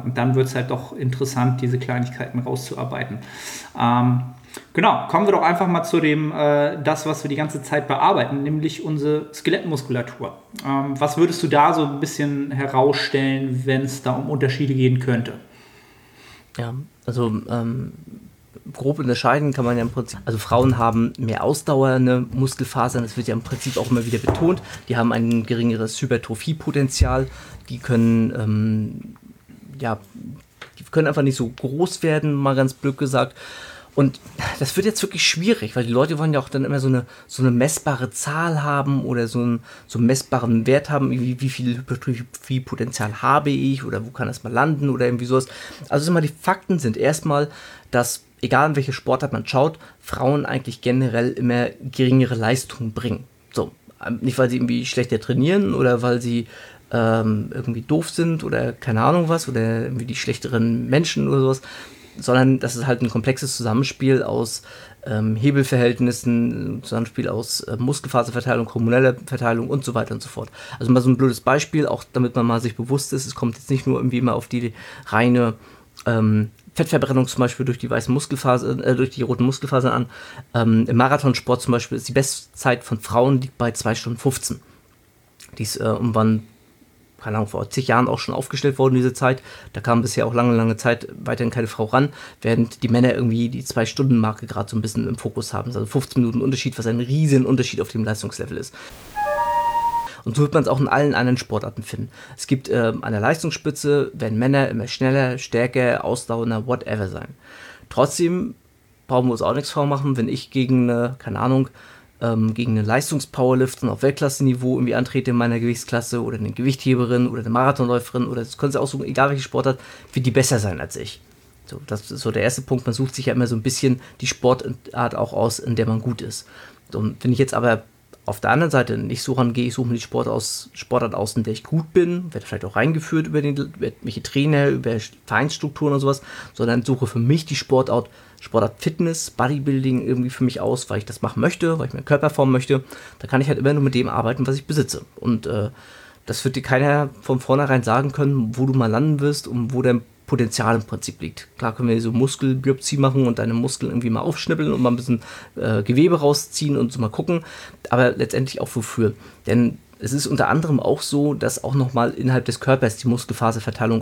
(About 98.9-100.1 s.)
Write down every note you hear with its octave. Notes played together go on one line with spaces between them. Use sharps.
G#5
D5
A#5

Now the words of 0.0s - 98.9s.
Und dann wird es halt doch interessant, diese Kleinigkeiten rauszuarbeiten. Ähm, Genau, kommen wir doch einfach mal zu dem, äh, das, was wir die ganze Zeit bearbeiten, nämlich unsere Skelettmuskulatur. Ähm, was würdest du da so ein bisschen herausstellen, wenn es da um Unterschiede gehen könnte? Ja, also ähm, grob unterscheiden kann man ja im Prinzip. Also Frauen haben mehr ausdauernde Muskelfasern, das wird ja im Prinzip auch immer wieder betont. Die haben ein geringeres Hypertrophiepotenzial, die können ähm, ja, die können einfach nicht so groß werden, mal ganz blöd gesagt. Und das wird jetzt wirklich schwierig, weil die Leute wollen ja auch dann immer so eine, so eine messbare Zahl haben oder so einen, so einen messbaren Wert haben, wie, wie viel Hypertrophie-Potenzial habe ich oder wo kann das mal landen oder irgendwie sowas. Also immer die Fakten sind erstmal, dass egal in welche Sportart man schaut, Frauen eigentlich generell immer geringere Leistungen bringen. So, ähm, nicht weil sie irgendwie schlechter trainieren oder weil sie ähm, irgendwie doof sind oder keine Ahnung was oder irgendwie die schlechteren Menschen oder sowas, sondern das ist halt ein komplexes Zusammenspiel aus ähm, Hebelverhältnissen, Zusammenspiel aus äh, Muskelfaserverteilung, hormoneller Verteilung und so weiter und so fort. Also mal so ein blödes Beispiel, auch damit man mal sich bewusst ist, es kommt jetzt nicht nur irgendwie immer auf die reine ähm, Fettverbrennung zum Beispiel durch die weißen Muskelfasern, äh, durch die roten Muskelfasern an. Ähm, Im Marathonsport zum Beispiel ist die Bestzeit von Frauen liegt bei 2 Stunden 15. Die ist äh, irgendwann keine Ahnung, vor zig Jahren auch schon aufgestellt worden, diese Zeit. Da kam bisher auch lange, lange Zeit weiterhin keine Frau ran, während die Männer irgendwie die Zwei-Stunden-Marke gerade so ein bisschen im Fokus haben. Also 15 Minuten Unterschied, was ein riesen Unterschied auf dem Leistungslevel ist.